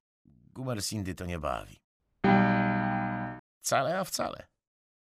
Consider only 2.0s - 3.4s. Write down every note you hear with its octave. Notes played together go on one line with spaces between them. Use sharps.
B1 G3 G5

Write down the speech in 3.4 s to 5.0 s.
Wcale, a wcale.